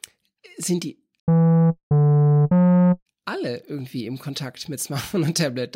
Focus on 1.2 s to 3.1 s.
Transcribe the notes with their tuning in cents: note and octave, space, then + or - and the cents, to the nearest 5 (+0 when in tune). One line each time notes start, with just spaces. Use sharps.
E3 +0
D3 +0
F3 +45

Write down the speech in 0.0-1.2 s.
sind die